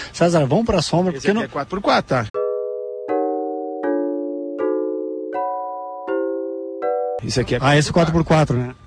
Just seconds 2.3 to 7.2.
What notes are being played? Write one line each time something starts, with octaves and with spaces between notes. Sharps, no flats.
G#4 B4 D#5
D#4 G4 A#4 C#5 F#5
D4 F4 A4 C#5
D#4 F#4 A4 C5
C#5 F#5 B5
E4 G4 C5
B4 D5 F#5